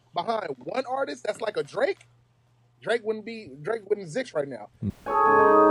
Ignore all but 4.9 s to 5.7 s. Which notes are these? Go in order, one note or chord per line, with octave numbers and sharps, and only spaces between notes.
G#4 A4 C#5 G#5
G#2 C#3
D#4 D#5